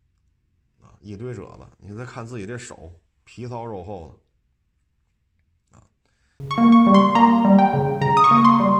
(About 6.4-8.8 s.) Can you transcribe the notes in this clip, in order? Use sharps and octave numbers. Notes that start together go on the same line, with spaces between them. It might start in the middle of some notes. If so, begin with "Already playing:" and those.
Already playing: C#3
C#6
A#3
C#6
G3
C6
A#3 A#5
G3
G5
C#3
C#3 A#5
D#6
C#6
A#3
C6
G3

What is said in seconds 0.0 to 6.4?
啊，一堆褶子。你再看自己这手，皮糙肉厚的啊。